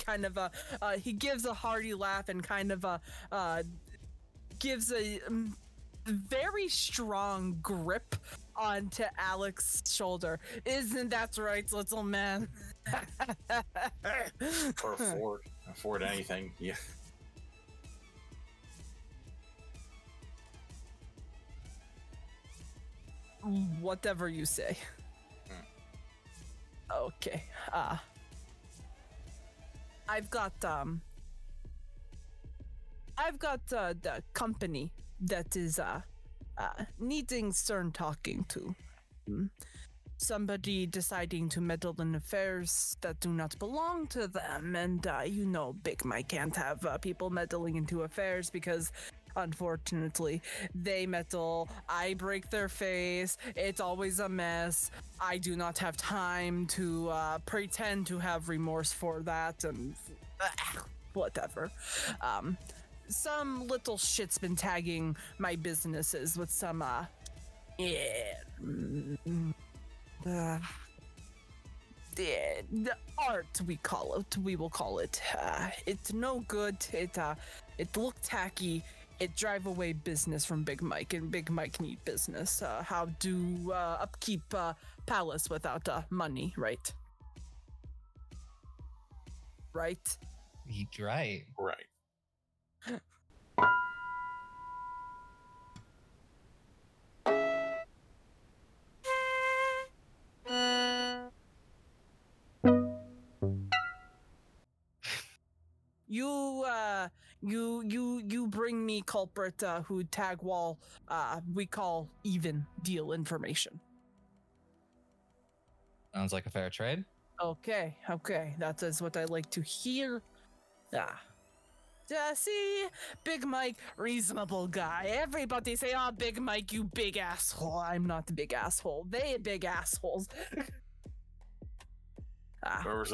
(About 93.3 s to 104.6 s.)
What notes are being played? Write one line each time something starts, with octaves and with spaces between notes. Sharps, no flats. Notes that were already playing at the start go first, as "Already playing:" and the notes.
B5 F6
C#3 E3 E5
C5
B3 F#6
G2 B3 B4 D#5
G2
F#5 E6 F6 B6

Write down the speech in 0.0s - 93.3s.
kind of uh, uh he gives a hearty laugh and kind of uh, uh gives a um, very strong grip onto Alex's shoulder. Isn't that right, little man? Or afford afford anything. Yeah. Whatever you say. Okay. Uh I've got um I've got uh, the company that is uh, uh needing certain talking to. Hmm. Somebody deciding to meddle in affairs that do not belong to them, and uh, you know, Big Mike can't have uh, people meddling into affairs because unfortunately. They meddle, I break their face, it's always a mess. I do not have time to uh, pretend to have remorse for that, and uh, whatever. Um, some little shit's been tagging my businesses with some, uh, yeah. uh, the art we call it we will call it uh, it's no good it uh it looked tacky it drive away business from big mike and big mike need business uh how do uh upkeep uh palace without uh money right right Right. Right.